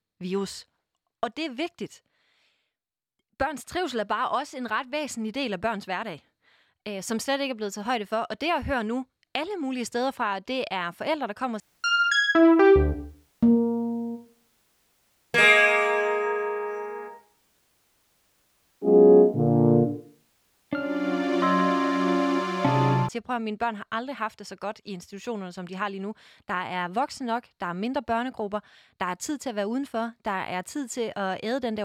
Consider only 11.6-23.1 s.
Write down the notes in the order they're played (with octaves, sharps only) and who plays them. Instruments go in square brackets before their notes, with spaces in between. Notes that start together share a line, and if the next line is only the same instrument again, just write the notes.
[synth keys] F6
G#6
E4
G4
D2
[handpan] A#3
[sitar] G#3 A#3
[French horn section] F#3 G#3 B3 C#4 F4 G#4
A#2 D3
[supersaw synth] F#3 F4 D5 [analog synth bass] C#4 [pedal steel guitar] D4 F6
[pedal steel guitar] D#5 [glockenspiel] C6 E6 G#6
[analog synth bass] C3 [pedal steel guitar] C#4 D#4 G#4 [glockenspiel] A5